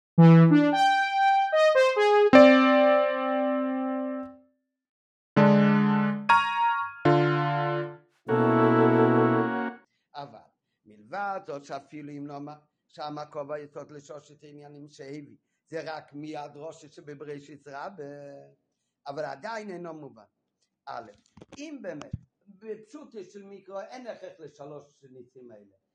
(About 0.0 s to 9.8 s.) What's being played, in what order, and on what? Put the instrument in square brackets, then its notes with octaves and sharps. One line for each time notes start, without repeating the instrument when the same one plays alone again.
[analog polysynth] E3
D4
G5
D#5
C5
G#4
[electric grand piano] C4 D5
D3 G#3 D4
A#5 C#6 F6 G#6 D#7
D3 F4
[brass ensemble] B2 E4 [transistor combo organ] A#3 C#4 F#4 [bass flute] A4